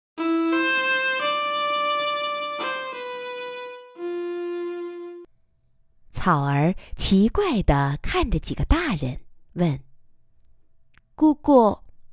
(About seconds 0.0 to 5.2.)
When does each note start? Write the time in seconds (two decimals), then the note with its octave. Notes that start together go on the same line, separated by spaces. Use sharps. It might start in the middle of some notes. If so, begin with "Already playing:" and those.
0.18 E4
0.53 C5
1.21 D5
2.59 C5
2.94 B4
3.97 F4